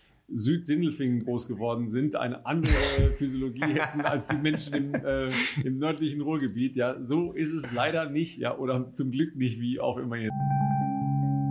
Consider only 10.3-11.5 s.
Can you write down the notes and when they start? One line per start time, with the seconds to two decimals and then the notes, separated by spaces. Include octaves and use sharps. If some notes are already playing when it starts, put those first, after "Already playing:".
Already playing: C#3 G3 G#3 G5
10.40 C#3 G5
10.51 G5
10.61 G#3 G#5
10.71 G5
10.81 C#4
11.02 C#3
11.23 C#4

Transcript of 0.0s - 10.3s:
Südsindelfingen groß geworden sind, eine andere Physiologie hätten als die Menschen im, äh, im nördlichen Ruhrgebiet. Ja, so ist es leider nicht, ja, oder zum Glück nicht, wie auch immer ihr